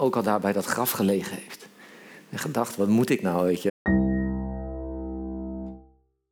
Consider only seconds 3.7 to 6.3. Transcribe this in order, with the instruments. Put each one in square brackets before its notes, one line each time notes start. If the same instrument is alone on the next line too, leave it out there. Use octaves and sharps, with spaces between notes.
[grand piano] C2 A#6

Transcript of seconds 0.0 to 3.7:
ook al daar bij dat graf gelegen heeft. En gedacht, wat moet ik nou, weet je